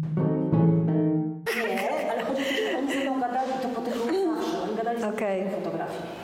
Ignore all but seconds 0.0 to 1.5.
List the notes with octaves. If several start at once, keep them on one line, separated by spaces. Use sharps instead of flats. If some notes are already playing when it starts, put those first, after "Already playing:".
Already playing: D#3
F#3 C4 D#4 A4
A2 E3 F#3 A3 C#4 G#4
D#3 A3 D#4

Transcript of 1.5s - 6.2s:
Nie, ale chodzi o to, że oni ze mną gadali, to po Okej. fotografii.